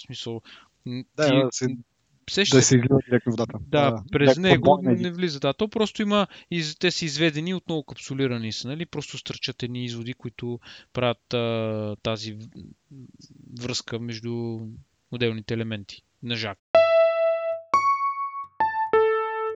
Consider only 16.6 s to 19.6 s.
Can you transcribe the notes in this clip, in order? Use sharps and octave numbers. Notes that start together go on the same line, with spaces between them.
E5
C#6
A5
A4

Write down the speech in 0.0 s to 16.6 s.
В смисъл, да, ти, да, се, да се излива директно водата. Да, да през него не, не влиза. Да, то просто има, из, те са изведени отново капсулирани са, нали? Просто стърчат едни изводи, които правят а, тази връзка между отделните елементи на жак.